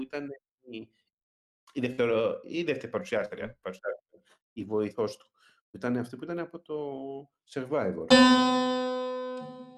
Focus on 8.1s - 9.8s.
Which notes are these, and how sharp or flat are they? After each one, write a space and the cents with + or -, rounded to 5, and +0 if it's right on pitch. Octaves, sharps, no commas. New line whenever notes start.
B3 +45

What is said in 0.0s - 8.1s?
ήταν η, η, δευτερο, η δεύτερη παρουσιάστρια, παρουσιάστρια, η βοηθός του. Ήταν αυτή που ήταν από το Survivor.